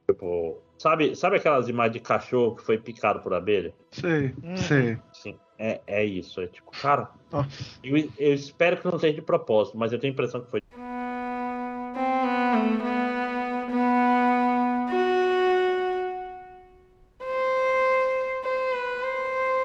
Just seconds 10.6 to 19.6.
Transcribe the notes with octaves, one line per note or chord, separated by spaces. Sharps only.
B3
C4
B3
A3
B3
B3
F#4
C5
C5
B4
C5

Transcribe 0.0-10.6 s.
Tipo, sabe, sabe aquelas imagens de cachorro que foi picado por abelha? Sei, hum. sei. Sim, é, é isso. É tipo, cara, eu, eu, espero que não seja de propósito, mas eu tenho a impressão que foi